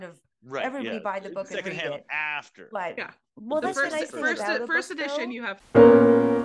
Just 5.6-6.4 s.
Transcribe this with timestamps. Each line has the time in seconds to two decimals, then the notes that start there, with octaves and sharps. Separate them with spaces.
5.75 A#2 A#3 B3 C#4 A#4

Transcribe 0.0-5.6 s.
of Right. Everybody yeah. buy the book and Second read hand it. after. But Yeah. well, the that's first the nice thing first about a first book, edition though. you have